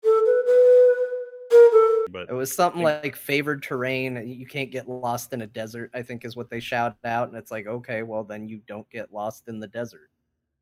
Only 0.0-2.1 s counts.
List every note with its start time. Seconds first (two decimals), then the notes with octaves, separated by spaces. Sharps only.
0.04 A4
0.26 B4
0.46 B4
1.52 A#4
1.72 A4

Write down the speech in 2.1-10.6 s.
But It was something Like- like favored terrain. You can't get lost in a desert, I think is what they shout out. And it's like, okay, well, then you don't get lost in the desert.